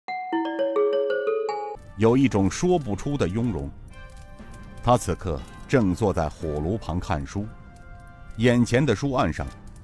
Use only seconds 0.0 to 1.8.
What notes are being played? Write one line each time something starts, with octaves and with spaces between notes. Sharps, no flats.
F#5
E4
D5
C#5
G#4
C#5
C5
A4
G#5